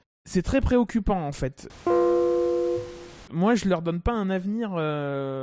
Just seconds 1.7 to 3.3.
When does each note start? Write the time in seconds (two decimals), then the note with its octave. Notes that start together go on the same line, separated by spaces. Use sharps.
1.87 F4 B4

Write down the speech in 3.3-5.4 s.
Moi, je leur donne pas un avenir.